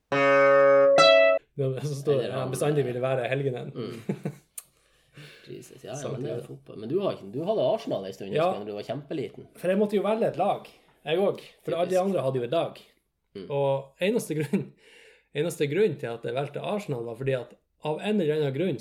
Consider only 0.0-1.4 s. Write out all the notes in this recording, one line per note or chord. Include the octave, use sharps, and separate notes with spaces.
C#3
E5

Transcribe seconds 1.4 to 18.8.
Så står det bestandig ville være Helgenen. Jesus, ja, ja, men det er fotball. Men du, har, du hadde Arsenal en stund Ja. da du var kjempeliten. For jeg måtte jo velge et lag, jeg òg. For alle de andre hadde jo et lag. Og eneste grunn, eneste grunn til at jeg valgte Arsenal, var fordi at av en eller annen grunn